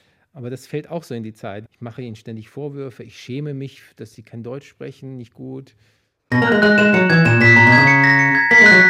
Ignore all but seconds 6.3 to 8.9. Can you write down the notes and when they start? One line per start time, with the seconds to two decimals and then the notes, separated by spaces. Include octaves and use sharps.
6.32 B2 A#6
6.42 A#3
6.47 G#3 F#6
6.62 G#3 F#6
6.78 G#3 E7
6.94 F#3 C#7
7.10 E3 G#6
7.25 A#2 E7
7.41 A#2 B6
7.56 A#2 A#5
7.67 B2
7.72 G#6
7.78 C#3
7.87 C#7
8.04 A#6
8.19 C#7
8.35 G#6
8.51 A#3 B6
8.62 G#3
8.66 F#6
8.71 F#3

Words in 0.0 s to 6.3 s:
Aber das fällt auch so in die Zeit. Ich mache ihnen ständig Vorwürfe. Ich schäme mich, dass sie kein Deutsch sprechen, nicht gut.